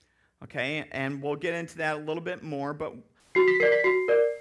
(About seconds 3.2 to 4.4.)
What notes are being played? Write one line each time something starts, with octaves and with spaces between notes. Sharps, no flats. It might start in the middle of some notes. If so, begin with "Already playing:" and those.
F#4 C7
B6
A#4 D5 C7
B6
F#4 C7
A#4 D5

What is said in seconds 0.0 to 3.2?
Okay, and we'll get into that a little bit more, but